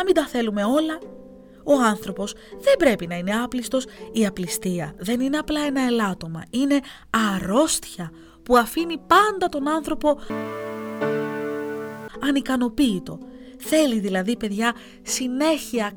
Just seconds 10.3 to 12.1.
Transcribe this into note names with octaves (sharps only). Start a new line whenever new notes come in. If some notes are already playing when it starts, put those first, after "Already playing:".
Already playing: A2 A3 D4 D5
D3 A3 D4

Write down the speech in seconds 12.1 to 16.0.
ανικανοποίητο Θέλει δηλαδή παιδιά συνέχεια